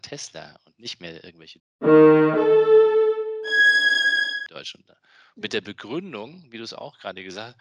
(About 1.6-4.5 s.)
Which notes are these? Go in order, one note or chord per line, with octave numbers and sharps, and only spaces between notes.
D#3
A4
G#6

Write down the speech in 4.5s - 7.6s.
Deutschen. Mit der Begründung, wie du es auch gerade gesagt